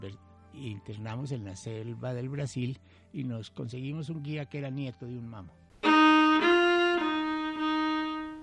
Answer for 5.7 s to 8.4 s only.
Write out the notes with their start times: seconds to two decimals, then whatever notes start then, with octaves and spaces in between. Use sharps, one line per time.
5.84 D#4
6.42 F4
7.00 D#4
7.58 D#4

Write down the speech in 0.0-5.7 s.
internamos en la selva del Brasil y nos conseguimos un guía que era nieto de un mamo.